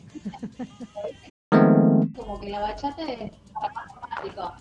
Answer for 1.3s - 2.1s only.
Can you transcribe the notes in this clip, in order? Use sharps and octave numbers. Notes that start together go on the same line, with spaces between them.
D#3 F3 G#3 A3 B3 C4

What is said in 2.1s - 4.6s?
como que la bachata es para más romántico.